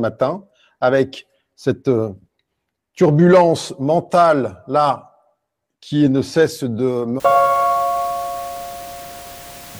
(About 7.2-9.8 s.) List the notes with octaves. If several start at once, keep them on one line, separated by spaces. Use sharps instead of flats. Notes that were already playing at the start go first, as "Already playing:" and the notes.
C#5 F5 C#6